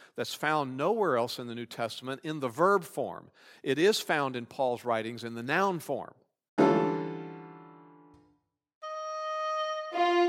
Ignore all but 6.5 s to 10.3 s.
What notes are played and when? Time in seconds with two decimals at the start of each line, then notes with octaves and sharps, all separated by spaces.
6.58 D3 E3 G3 C#4 F4 A4
8.83 D#5
9.94 F4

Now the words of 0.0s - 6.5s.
that's found nowhere else in the New Testament in the verb form. It is found in Paul's writings in the noun form.